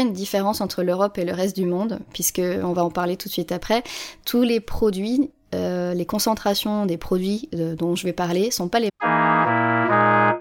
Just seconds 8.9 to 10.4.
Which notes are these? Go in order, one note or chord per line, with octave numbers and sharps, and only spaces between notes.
E3 A#3 D#4 G#4
A#2 A#3 E4
A#2 G#3 D#4 G#4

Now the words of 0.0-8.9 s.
une différence entre l'Europe et le reste du monde, puisque on va en parler tout de suite après. Tous les produits euh, les concentrations des produits dont je vais parler sont pas les